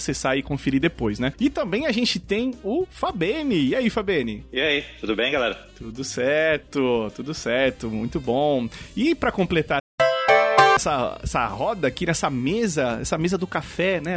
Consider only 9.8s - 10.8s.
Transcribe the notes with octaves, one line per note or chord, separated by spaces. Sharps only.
E4 C5 E5
A3 D5 G5
G4 G5 C6